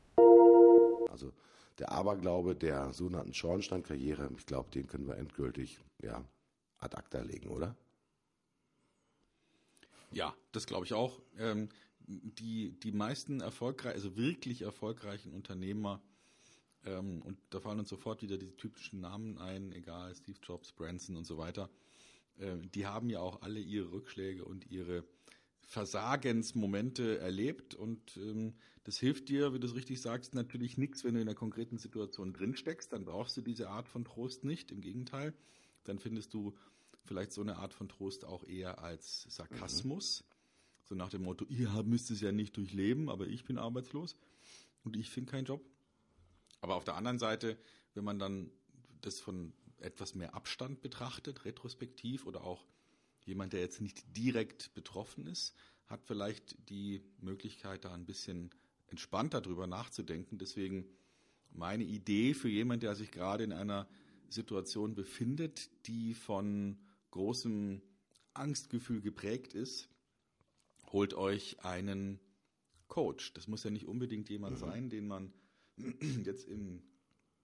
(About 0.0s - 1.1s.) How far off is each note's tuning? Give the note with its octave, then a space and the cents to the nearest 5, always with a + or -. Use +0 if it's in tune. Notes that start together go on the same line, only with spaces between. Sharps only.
F4 -20 A#4 +0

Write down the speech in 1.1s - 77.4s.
Also der Aberglaube der sogenannten Schornsteinkarriere, ich glaube, den können wir endgültig ja, ad acta legen, oder? Ja, das glaube ich auch. Ähm, die, die meisten erfolgreich, also wirklich erfolgreichen Unternehmer, ähm, und da fallen uns sofort wieder die typischen Namen ein, egal, Steve Jobs, Branson und so weiter, äh, die haben ja auch alle ihre Rückschläge und ihre Versagensmomente erlebt und ähm, das hilft dir, wie du es richtig sagst, natürlich nichts, wenn du in einer konkreten Situation drinsteckst, dann brauchst du diese Art von Trost nicht, im Gegenteil, dann findest du vielleicht so eine Art von Trost auch eher als Sarkasmus, mhm. so nach dem Motto, ihr müsst es ja nicht durchleben, aber ich bin arbeitslos und ich finde keinen Job. Aber auf der anderen Seite, wenn man dann das von etwas mehr Abstand betrachtet, retrospektiv oder auch jemand, der jetzt nicht direkt betroffen ist, hat vielleicht die Möglichkeit, da ein bisschen entspannter drüber nachzudenken. Deswegen meine Idee für jemand, der sich gerade in einer Situation befindet, die von großem Angstgefühl geprägt ist, holt euch einen Coach. Das muss ja nicht unbedingt jemand mhm. sein, den man jetzt im